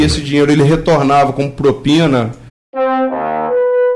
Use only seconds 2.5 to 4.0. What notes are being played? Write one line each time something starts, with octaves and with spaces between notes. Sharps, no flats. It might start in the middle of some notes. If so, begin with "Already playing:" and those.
C4
D#2
B4